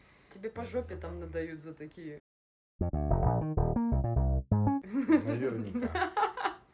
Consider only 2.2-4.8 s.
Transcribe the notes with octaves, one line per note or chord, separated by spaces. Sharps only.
F2
D2
F1
A#1
D#3
D#1
A#3
C2
A#2
C2
G#2
C#4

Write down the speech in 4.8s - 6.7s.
Наверняка.